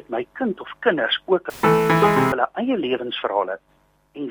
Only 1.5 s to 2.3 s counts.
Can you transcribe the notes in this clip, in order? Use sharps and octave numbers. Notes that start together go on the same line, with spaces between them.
E3 A3 A4
E3
G#3 G#4
C3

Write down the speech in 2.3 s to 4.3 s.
hulle eie lewensverhale. En